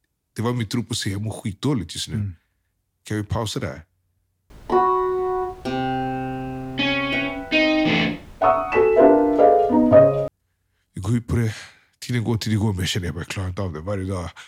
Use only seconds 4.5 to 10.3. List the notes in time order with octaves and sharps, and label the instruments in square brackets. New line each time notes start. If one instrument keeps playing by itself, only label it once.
[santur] F#4 B5
[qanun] C3
[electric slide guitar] C#4
[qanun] B4 E5 G5
[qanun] C4 [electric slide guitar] D#4
[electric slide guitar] E3 A3 D4
[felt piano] E5 F#5 A#5 C#6 D#6 E6
F#4 A4 G#5 B6 E7
D4 F4 G4 A#4 B4 E5
G#4 A4 B4 D5 D#5 F5
B3 D#4
C#3 C#4 C5 D#5 D#6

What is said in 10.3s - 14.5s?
Vi går ut på det. Tiden går, tiden går, men jag känner att jag klarar inte av det varje dag.